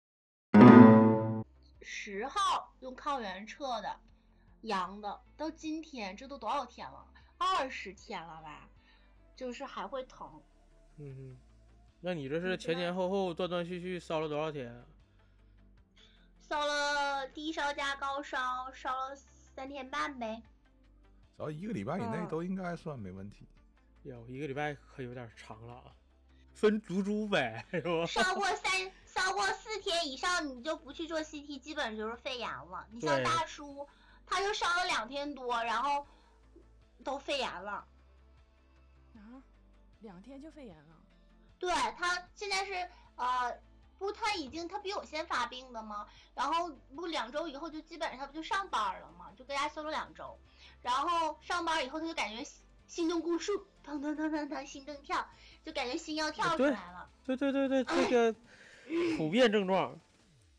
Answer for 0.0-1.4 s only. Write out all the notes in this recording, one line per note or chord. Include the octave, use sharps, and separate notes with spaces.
G#2
B2
A2